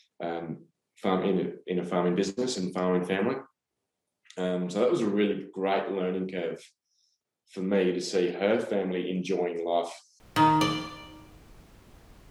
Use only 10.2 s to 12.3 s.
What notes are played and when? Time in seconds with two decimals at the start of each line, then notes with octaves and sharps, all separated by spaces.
10.36 D#3
10.61 D5